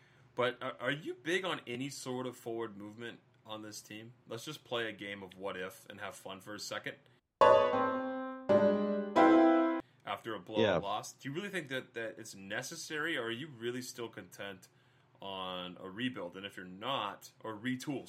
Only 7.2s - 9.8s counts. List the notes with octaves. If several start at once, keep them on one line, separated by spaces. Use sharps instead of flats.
B4 C#5 D#5 A5 C#6
C4
G3 G#3 D4
C4 E4 B4 E5 F5 G5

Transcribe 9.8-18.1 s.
after a blowout Yeah. loss. Do you really think that, that it's necessary, or are you really still content on a rebuild, and if you're not, or retool.